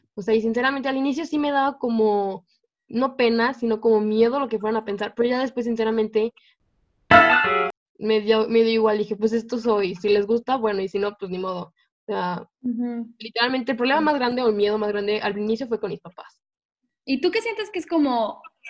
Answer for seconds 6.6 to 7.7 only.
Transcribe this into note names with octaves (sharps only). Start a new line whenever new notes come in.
B3 E4 A4 F5 E6 F6
A5 D#6 F#6
F#3 G4 G#4